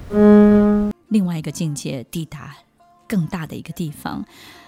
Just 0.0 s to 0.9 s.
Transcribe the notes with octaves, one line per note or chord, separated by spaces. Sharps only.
G#3